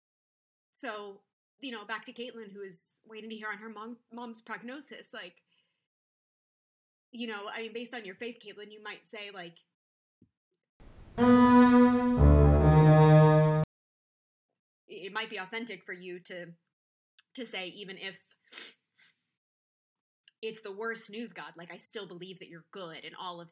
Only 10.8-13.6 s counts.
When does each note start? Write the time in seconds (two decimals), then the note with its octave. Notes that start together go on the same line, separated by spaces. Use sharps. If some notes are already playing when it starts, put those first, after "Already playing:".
11.18 B3
12.17 D2
12.63 D#3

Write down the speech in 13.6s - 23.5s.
it might be authentic for you to to say even if it's the worst news god like i still believe that you're good and all of